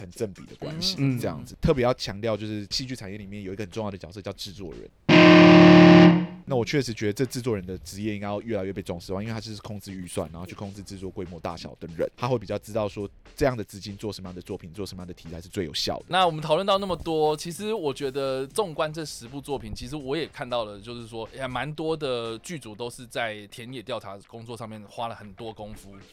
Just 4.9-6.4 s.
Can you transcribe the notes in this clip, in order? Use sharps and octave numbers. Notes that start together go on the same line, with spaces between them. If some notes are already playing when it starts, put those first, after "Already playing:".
F3 D#4